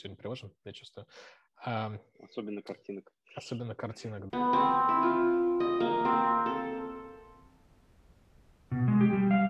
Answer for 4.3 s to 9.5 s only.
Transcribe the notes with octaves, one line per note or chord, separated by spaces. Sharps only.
B3
C4
E4
F4
D#5
A#3
C4
A4
B2
G#3
G4
G3
F5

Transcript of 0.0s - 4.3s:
сегодня приложим, я чувствую. Особенно картинок. Особенно картинок,